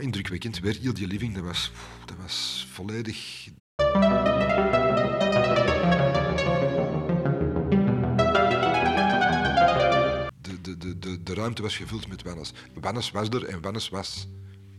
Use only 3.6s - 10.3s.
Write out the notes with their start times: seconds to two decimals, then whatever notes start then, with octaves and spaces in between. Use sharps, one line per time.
3.79 C#2 D5
3.95 G3
4.02 E5
4.11 B2
4.26 C#2 D#5
4.40 C#2 E5
4.49 F5
4.58 G3
4.73 B2 E5
4.89 C#2
4.97 D#5
5.04 C#2
5.20 G3 D#5
5.32 B2 D#5
5.44 E5
5.51 C#2 D5
5.67 D#2 C#5
5.83 F3
5.92 C#5
5.99 C#3
6.14 D#2 D5
6.30 D#2
6.38 C#5
6.46 F3
6.62 C#3
6.78 D#2
6.94 D#2
7.09 F3
7.25 C#3
7.41 D#2
7.56 E2
7.72 G3
7.87 B2
8.03 E2
8.18 E2 E5
8.35 G3 F5
8.50 B2 E5
8.63 E2 F#5
8.74 G#5
8.82 E2 G5
8.97 G3 G#5
9.10 B2 G5
9.21 F#5
9.29 E2 G#5
9.45 C#2 G5
9.57 F3 F5
9.68 D#5
9.76 C3 D5
9.92 C#2 D5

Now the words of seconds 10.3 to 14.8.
De, de, de, de, de ruimte was gevuld met Wannes. Wannes was er en Wannes was